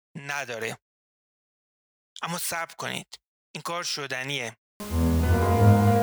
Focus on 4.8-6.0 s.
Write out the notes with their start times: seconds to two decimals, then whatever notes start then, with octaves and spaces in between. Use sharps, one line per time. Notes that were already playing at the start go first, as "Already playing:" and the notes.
Already playing: G#3
4.91 E2
5.23 F#2 B3
5.33 A#3
5.41 G#3
5.51 G#2 A#3
5.87 A#3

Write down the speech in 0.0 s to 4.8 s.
نداره. اما صبر کنید. این کار شدنیه.